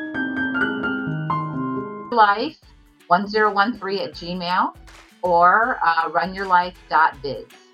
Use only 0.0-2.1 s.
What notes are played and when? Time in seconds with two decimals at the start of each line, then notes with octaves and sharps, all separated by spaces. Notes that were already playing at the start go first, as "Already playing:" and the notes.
Already playing: D#4 G#6
0.14 C4 G6
0.36 C4 G6
0.54 F6
0.61 G#3 F#6
0.83 C4 F6
1.07 D#3
1.30 D#3 C6
1.53 C3
1.76 G#3